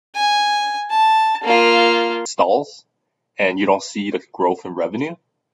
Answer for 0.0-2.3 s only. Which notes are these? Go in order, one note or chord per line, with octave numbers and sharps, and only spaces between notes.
G#5
A5
A#3 F4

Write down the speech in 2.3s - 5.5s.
stalls and you don't see the growth in revenue